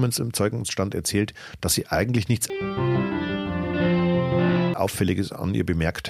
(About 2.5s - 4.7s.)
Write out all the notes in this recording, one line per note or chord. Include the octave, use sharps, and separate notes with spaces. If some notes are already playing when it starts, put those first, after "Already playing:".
Already playing: G4
G3
C3 F4
G3 E4
F2 D4
G3
F2
F3
D4
F3 C4
F2
C3
F3
D4
C3 E4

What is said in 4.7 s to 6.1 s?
Auffälliges an ihr bemerkt